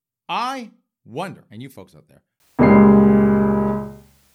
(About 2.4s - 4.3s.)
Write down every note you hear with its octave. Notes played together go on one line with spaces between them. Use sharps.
C#2 A#2 G3 G#3 C7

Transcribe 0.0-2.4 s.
I wonder, and you folks out there,